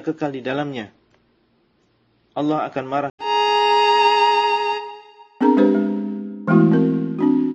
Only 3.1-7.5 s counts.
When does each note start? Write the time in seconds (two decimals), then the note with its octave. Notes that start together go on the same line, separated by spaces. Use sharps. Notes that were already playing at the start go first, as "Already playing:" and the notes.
3.25 G#4 A#5
5.41 B3 C4 D4 G#4 A#4 A#5
5.57 G#3 D4 G4 B4 C5
5.74 G#3
6.48 E3 G#3 A3 B3 E4 F#4
6.72 C4 A#4
7.19 C4 D4 F#4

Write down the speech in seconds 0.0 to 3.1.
kekal di dalamnya. Allah akan marah